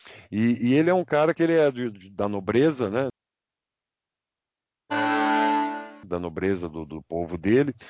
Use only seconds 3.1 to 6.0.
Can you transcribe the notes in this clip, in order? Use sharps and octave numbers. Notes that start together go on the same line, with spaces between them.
A2 D4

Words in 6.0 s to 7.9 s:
Da nobreza do, do povo dele.